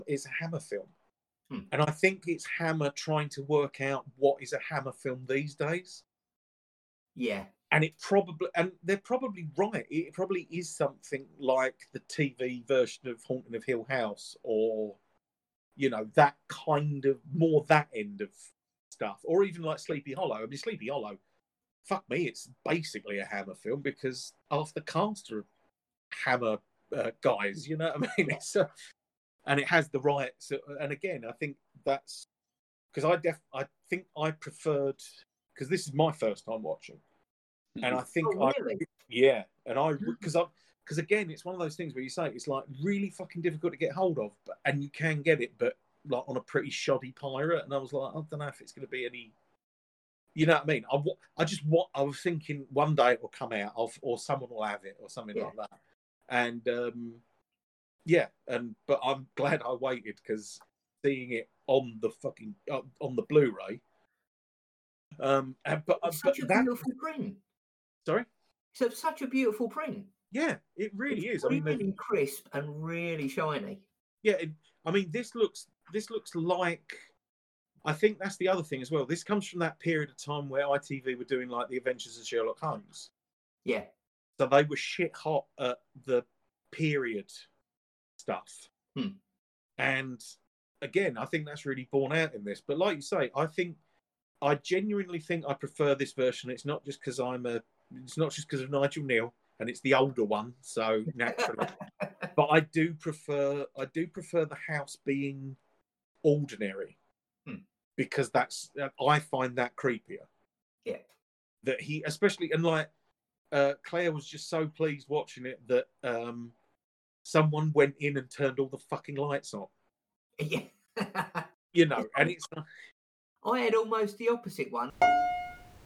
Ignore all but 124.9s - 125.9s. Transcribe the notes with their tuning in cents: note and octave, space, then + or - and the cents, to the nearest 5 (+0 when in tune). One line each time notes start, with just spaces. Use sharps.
F5 +40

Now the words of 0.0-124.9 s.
It's a Hammer film, Hmm. and I think it's Hammer trying to work out what is a Hammer film these days. Yeah, and it probably and they're probably right. It probably is something like the tv version of haunting of hill house or you know that kind of more that end of stuff. Or even like sleepy hollow. I mean sleepy hollow fuck me it's basically a hammer film because half the cast are hammer uh, guys you know what i mean? It's uh, and it has the right so, and again i think that's because i def i think i preferred because this is my first time watching and I think Oh, I, yeah, and I because I because again, it's one of those things where you say it's like really fucking difficult to get hold of, but and you can get it, but like on a pretty shoddy pirate, and I was like, I don't know if it's going to be any, you know what I mean? I I just what I was thinking one day it will come out, of, or someone will have it, or something Yeah. like that, and um, yeah, and but I'm glad I waited because seeing it on the fucking uh, on the Blu-ray, um, and, but, It's but such a that beautiful print. Sorry. So such a beautiful print. Yeah, it really It's is. I mean, really crisp and really shiny. yeah, it, I mean, this looks this looks like. I think that's the other thing as well. This comes from that period of time where ITV were doing like the Adventures of Sherlock Holmes, Yeah, so they were shit hot at the period stuff. Hmm. And again, I think that's really borne out in this. But like you say, I think I genuinely think I prefer this version. It's not just because I'm a. It's not just because of Nigel Kneale, and it's the older one, so naturally. but I do prefer. I do prefer the house being ordinary Hmm. because that's. I find that creepier. yeah. That he, especially, and like uh, Claire was just so pleased watching it that um, someone went in and turned all the fucking lights on. Yeah. You know, and it's I had almost the opposite one.